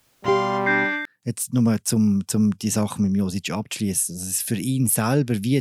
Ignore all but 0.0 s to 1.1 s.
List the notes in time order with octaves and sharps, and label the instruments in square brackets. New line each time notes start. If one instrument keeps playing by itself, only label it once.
[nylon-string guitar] B2 G4 [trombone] G3 [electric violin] F5 C6
[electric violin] D4 [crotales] G6 A#6 C7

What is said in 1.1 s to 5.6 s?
jetzt nur zum, zum die Sache mit Josic abzuschließen, dass es für ihn selber wie